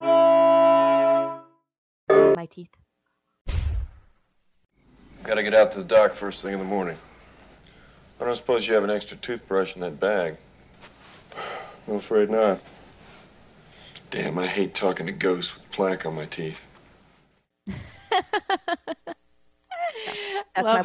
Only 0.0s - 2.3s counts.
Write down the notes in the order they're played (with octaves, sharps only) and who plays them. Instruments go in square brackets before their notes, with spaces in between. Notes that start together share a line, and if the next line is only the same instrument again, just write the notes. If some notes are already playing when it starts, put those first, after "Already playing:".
[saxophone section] C#3 E4
[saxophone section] D2 D3 F3 [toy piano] G4 A4 D#5